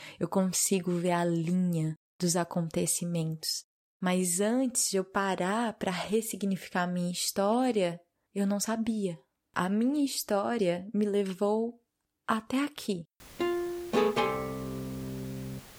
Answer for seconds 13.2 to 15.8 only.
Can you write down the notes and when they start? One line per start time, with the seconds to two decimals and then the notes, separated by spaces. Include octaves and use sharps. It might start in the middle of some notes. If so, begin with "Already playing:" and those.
13.40 F4
13.93 A3 B3 F#4 G#4 A4
14.16 C2 G4 A4 G#5 C6